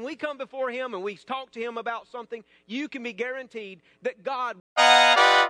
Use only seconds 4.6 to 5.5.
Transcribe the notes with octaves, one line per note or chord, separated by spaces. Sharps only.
B3 D#5 F5 F#5 G#5 A#5
F4 G4 B4 D5 D#5 F#5